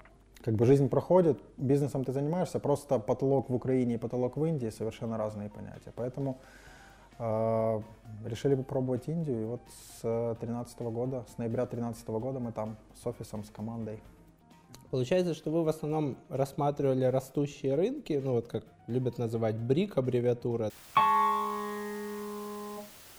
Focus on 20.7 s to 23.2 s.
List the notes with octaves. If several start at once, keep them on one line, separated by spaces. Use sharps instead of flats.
G#3 A5 C#6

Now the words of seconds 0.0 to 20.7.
как бы жизнь проходит, бизнесом ты занимаешься, просто потолок в Украине и потолок в Индии совершенно разные понятия. Поэтому решили попробовать Индию, и вот с 2013 года, с ноября 2013 года мы там с офисом, с командой. Получается, что вы в основном рассматривали растущие рынки, ну вот как любят называть БРИК аббревиатура,